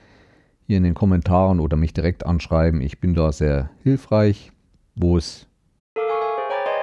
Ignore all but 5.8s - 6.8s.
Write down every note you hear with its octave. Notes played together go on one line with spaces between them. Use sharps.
A4 A#4 F5 D6
F5 G#5 C#6 F6
A#4 E5 G#5
G#4 C5
C#5 G5 A#5 B5 D6 A6
B4 D5 D#5 G#5 C6 G#6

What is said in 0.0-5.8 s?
Hier in den Kommentaren oder mich direkt anschreiben. Ich bin da sehr hilfreich, wo es